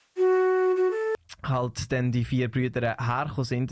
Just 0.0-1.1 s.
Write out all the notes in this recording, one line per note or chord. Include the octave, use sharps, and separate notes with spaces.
F#4
F#4
A4